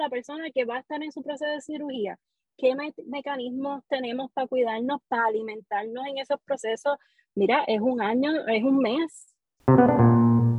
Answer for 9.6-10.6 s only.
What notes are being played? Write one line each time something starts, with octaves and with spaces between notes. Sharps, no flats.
C3
B3
D4
A#2